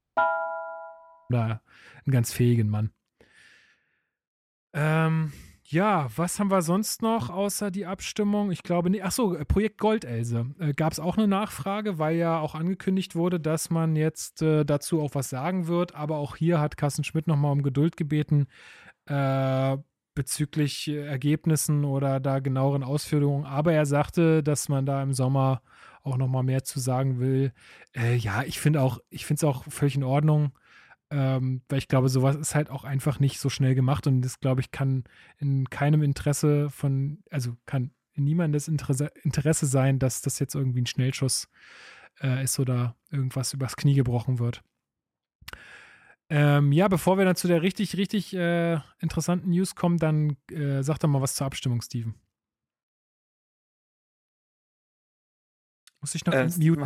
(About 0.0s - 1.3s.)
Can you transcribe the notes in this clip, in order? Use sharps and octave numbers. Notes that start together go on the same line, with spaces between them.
E5 G#5 B5 F6